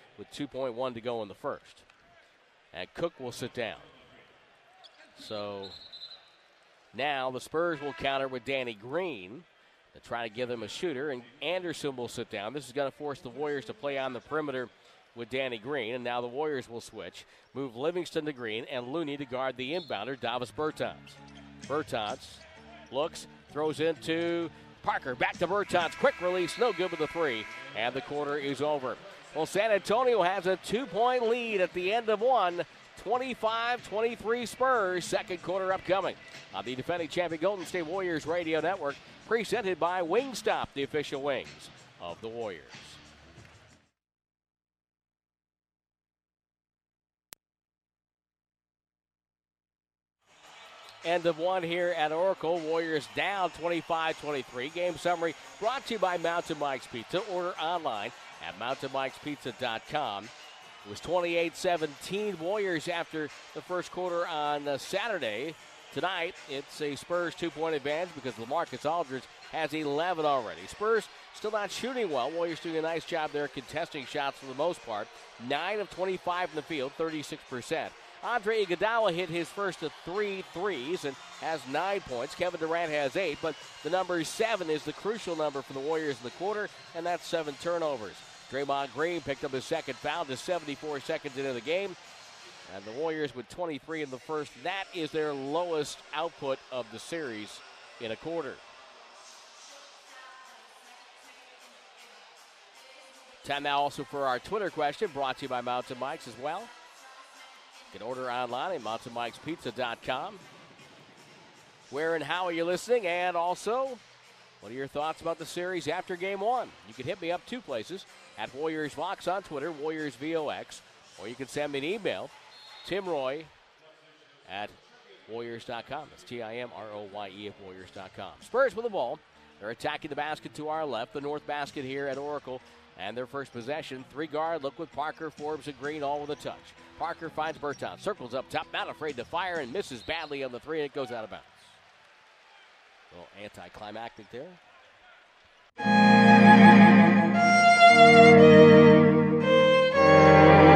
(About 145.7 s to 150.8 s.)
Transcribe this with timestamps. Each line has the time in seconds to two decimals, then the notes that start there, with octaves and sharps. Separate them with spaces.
145.81 A#2 F3 G#3 C4 G#5
147.36 F5
147.87 G2 D#3 A#3
148.39 D#5
149.42 C5
149.94 F2 D#3 G3 C4 C#5